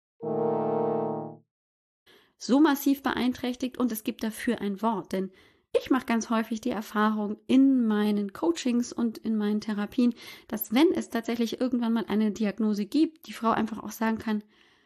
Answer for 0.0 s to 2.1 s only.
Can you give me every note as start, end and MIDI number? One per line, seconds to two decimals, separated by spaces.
0.23 1.34 46
0.23 1.34 51
0.23 1.34 57
0.23 1.34 70